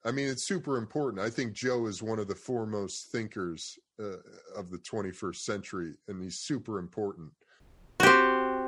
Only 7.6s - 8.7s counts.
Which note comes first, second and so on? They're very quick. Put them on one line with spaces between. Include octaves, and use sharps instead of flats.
F#4 G4 C4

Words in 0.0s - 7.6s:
I mean, it's super important. I think Joe is one of the foremost thinkers uh, of the 21st century, and he's super important